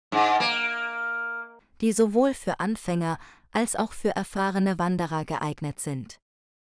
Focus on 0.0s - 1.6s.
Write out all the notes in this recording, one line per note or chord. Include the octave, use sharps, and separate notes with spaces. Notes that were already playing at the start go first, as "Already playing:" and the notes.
G#2
A#3